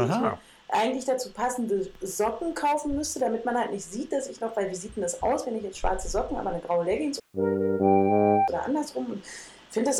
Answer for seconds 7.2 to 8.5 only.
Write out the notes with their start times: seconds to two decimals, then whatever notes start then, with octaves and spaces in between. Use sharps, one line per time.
7.36 G2 A#4
7.58 A#4
7.80 G2 G5
8.09 G#2